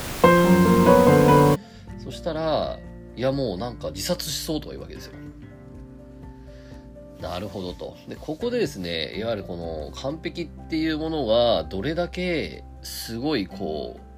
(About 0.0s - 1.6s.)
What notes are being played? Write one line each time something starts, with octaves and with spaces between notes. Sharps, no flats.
F3 C5
F#2
A#3
B3 B4 C#5
D3 C5
D3 B4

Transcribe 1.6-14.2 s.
そしたら、いやもうなんか自殺しそうとか言うわけですよ。なるほどと。で、ここでですね、いわゆるこの完璧っていうものがどれだけすごいこ